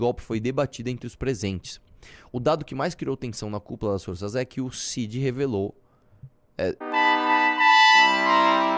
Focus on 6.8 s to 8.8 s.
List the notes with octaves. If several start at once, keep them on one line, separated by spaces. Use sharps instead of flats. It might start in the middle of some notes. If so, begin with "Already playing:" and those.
Already playing: B3 D#4 G4
A5 B5
A5 B5
A5 B5
G3 C4 E4
A#5 C6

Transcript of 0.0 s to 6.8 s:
golpe foi debatida entre os presentes. O dado que mais criou tensão na cúpula das forças é que o Cid revelou. É,